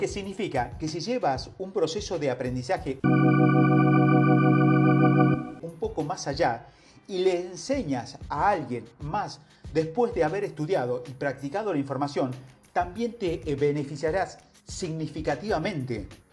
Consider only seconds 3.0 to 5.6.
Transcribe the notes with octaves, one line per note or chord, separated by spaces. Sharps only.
C#3 F#3 B3 D#4 F#5 D6